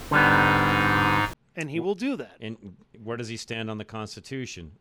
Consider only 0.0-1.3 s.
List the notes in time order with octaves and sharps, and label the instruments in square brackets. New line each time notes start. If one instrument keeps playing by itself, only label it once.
[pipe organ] G#2 D#4 [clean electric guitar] D3 G3 B3